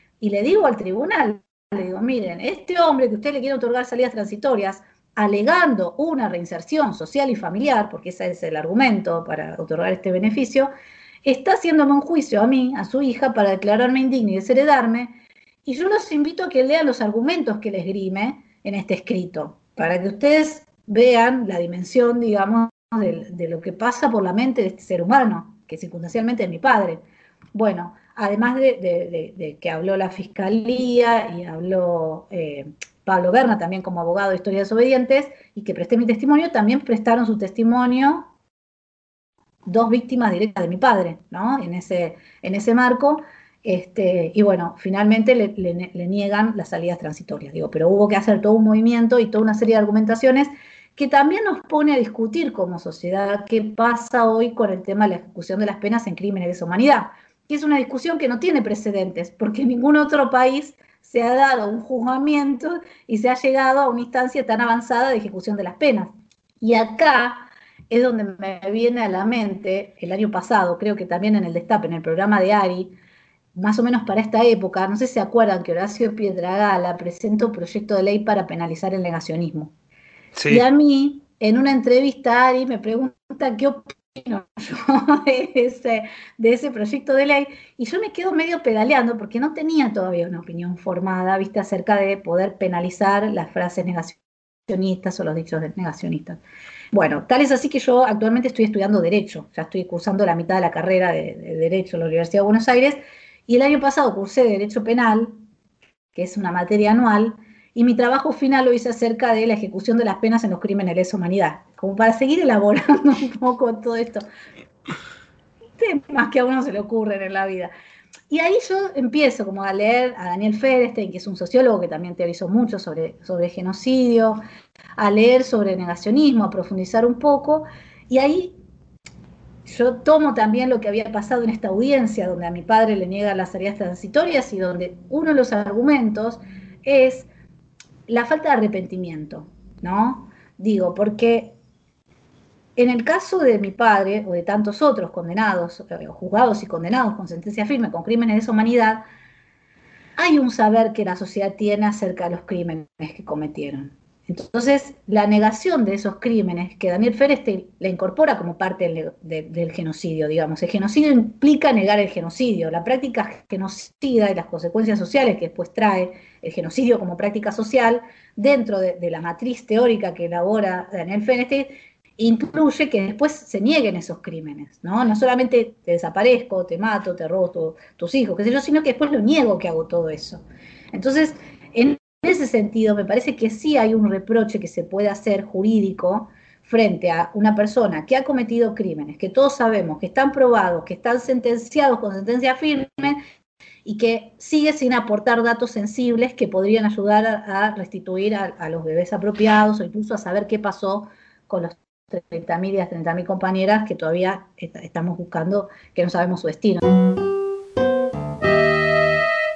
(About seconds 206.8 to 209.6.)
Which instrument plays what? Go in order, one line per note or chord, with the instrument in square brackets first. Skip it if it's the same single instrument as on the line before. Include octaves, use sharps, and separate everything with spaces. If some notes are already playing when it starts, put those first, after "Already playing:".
[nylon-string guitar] F#3 F#4 B4
G4
B3 C5
D2
[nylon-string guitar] D#2 G4 [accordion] D#5 E5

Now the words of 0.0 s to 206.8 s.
y le digo al tribunal, le digo, miren, este hombre que usted le quiere otorgar salidas transitorias, alegando una reinserción social y familiar, porque ese es el argumento para otorgar este beneficio, está haciéndome un juicio a mí, a su hija, para declararme indigna y desheredarme, y yo los invito a que lean los argumentos que les grime en este escrito, para que ustedes vean la dimensión, digamos, de, lo que pasa por la mente de este ser humano, que circunstancialmente es mi padre. Bueno, además de, que habló la fiscalía y habló eh, Pablo Berna también como abogado de historias desobedientes y que presté mi testimonio, también prestaron su testimonio dos víctimas directas de mi padre, ¿no? En ese, en ese marco. Este, y bueno, finalmente le, niegan las salidas transitorias, digo, pero hubo que hacer todo un movimiento y toda una serie de argumentaciones que también nos pone a discutir como sociedad qué pasa hoy con el tema de la ejecución de las penas en crímenes de humanidad, que es una discusión que no tiene precedentes, porque ningún otro país se ha dado un juzgamiento y se ha llegado a una instancia tan avanzada de ejecución de las penas. Y acá es donde me viene a la mente, el año pasado, creo que también en el Destape, en el programa de Ari, más o menos para esta época, no sé si se acuerdan que Horacio Piedragala presentó un proyecto de ley para penalizar el negacionismo. Sí. Y a mí, en una entrevista, Ari me pregunta qué opino yo de ese, de ese proyecto de ley, y yo me quedo medio pedaleando porque no tenía todavía una opinión formada, viste, acerca de poder penalizar las frases negacionistas o los dichos negacionistas. Bueno, tal es así que yo actualmente estoy estudiando Derecho, ya estoy cursando la mitad de la carrera de, de Derecho en la Universidad de Buenos Aires, y el año pasado cursé Derecho Penal, que es una materia anual, y mi trabajo final lo hice acerca de la ejecución de las penas en los crímenes de lesa humanidad, como para seguir elaborando un poco todo esto. Temas que a uno se le ocurren en la vida. Y ahí yo empiezo como a leer a Daniel Ferestein, que es un sociólogo que también teorizó mucho sobre, sobre genocidio, a leer sobre negacionismo, a profundizar un poco, y ahí yo tomo también lo que había pasado en esta audiencia, donde a mi padre le niegan las tareas transitorias y donde uno de los argumentos es la falta de arrepentimiento, ¿no? Digo, porque en el caso de mi padre o de tantos otros condenados, eh, juzgados y condenados con sentencia firme, con crímenes de humanidad, hay un saber que la sociedad tiene acerca de los crímenes que cometieron. Entonces, la negación de esos crímenes, que Daniel Fereste la incorpora como parte del, de, del, genocidio, digamos. El genocidio implica negar el genocidio. La práctica genocida y las consecuencias sociales que después trae el genocidio como práctica social, dentro de, la matriz teórica que elabora Daniel Fereste, incluye que después se nieguen esos crímenes, ¿no? No solamente te desaparezco, te mato, te robo tu, tus hijos, qué sé yo, sino que después lo niego que hago todo eso. Entonces, en en ese sentido, me parece que sí hay un reproche que se puede hacer jurídico frente a una persona que ha cometido crímenes, que todos sabemos que están probados, que están sentenciados con sentencia firme y que sigue sin aportar datos sensibles que podrían ayudar a, restituir a, a, los bebés apropiados o incluso a saber qué pasó con los 30.000 y las 30.000 compañeras que todavía estamos buscando, que no sabemos su destino.